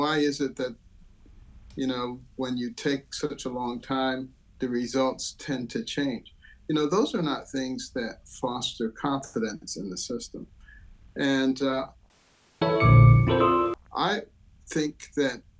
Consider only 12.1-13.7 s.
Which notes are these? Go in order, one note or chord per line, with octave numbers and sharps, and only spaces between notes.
E3 E4 A4 C#5 E5
A#1 E2 A#2 D3 D6 C#7
C4 E4 F4 A4 A#4 C5
F4 D5 C6 D#6 E6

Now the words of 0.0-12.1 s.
why is it that you know, when you take such a long time, the results tend to change. You know, those are not things that foster confidence in the system. And uh,